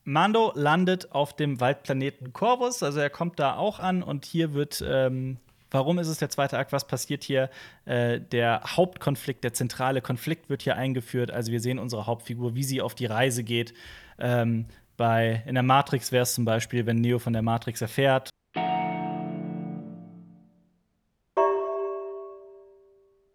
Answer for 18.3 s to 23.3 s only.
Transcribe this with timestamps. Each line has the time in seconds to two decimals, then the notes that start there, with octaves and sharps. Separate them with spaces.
18.56 A2 D3 F3 E5 F#5 A#5
21.37 G4 D5 E5 A#5 C#6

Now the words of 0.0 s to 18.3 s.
Mando landet auf dem Waldplaneten Corvus, also er kommt da auch an und hier wird ähm, Warum ist es der zweite Akt? Was passiert hier? Äh, der Hauptkonflikt, der zentrale Konflikt wird hier eingeführt. Also wir sehen unsere Hauptfigur, wie sie auf die Reise geht. Ähm, bei, in der Matrix wäre es zum Beispiel, wenn Neo von der Matrix erfährt